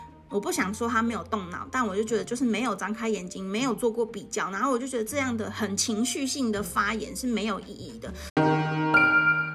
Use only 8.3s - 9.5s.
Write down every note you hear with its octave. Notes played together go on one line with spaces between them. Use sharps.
D#3
F6 D7